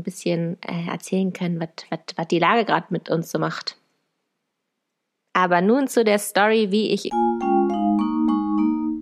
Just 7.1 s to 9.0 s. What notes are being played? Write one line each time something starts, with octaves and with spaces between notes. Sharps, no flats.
A#3 F4 G#5
G#3 C#4 F4 G5
G#3 D#4 F5
A#3 D#4 C#6
G#3 D#4 C#6
A#3 D#4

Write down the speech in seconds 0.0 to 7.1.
ein bisschen äh, erzählen können, was die Lage gerade mit uns so macht. Aber nun zu der Story, wie ich